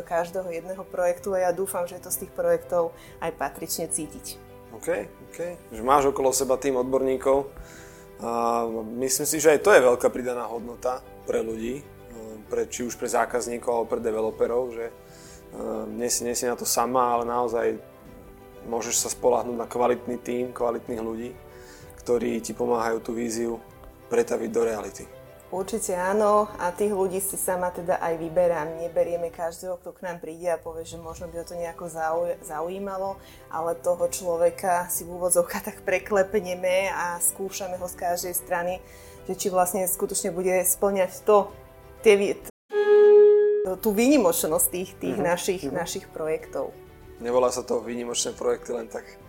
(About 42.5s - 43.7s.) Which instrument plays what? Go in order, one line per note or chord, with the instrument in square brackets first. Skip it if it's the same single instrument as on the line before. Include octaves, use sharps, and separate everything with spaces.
[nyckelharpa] G#4